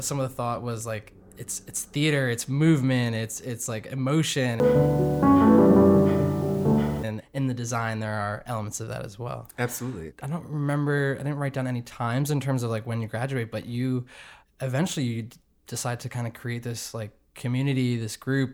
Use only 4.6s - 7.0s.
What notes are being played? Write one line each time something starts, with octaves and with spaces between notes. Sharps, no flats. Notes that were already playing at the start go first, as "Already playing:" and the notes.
Already playing: D2 B3
D3
F#3
F#2 C#4
A3
E3
G3
F#2
G3
D3
D3
G3
D2 A3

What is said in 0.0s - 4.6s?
some of the thought was like. It's it's theater, it's movement, it's it's like emotion,